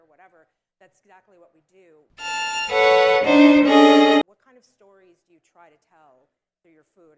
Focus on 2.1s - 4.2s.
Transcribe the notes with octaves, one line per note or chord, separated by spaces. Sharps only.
A5 F6
A4 B4 C#5 F#5
D4 D#4 C5
C#4 D4 G#4 A4 D#5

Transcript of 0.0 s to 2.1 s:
whatever. That's exactly what we do.